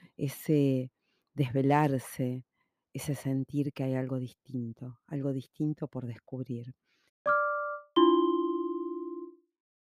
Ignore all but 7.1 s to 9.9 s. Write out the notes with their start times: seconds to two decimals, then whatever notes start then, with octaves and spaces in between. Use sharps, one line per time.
7.26 D5 D6 F6
7.96 D4 E4 F4 C6 G7